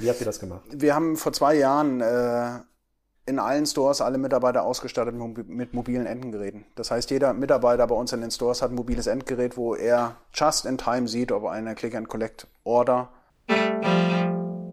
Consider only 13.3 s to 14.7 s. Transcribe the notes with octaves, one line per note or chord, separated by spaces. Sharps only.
G3 A3
F3 G3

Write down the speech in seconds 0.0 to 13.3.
Wie habt ihr das gemacht? Wir haben vor zwei Jahren äh, in allen Stores alle Mitarbeiter ausgestattet mit mobilen Endgeräten. Das heißt, jeder Mitarbeiter bei uns in den Stores hat ein mobiles Endgerät, wo er just in time sieht, ob eine Click-and-Collect-Order